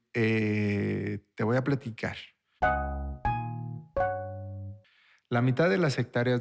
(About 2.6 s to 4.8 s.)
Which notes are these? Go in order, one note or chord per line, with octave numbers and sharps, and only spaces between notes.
C#2 D#5 F#5 G#5
A#2 D#3 G#5
G2 C#5 F#5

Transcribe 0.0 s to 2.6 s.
eh, te voy a platicar,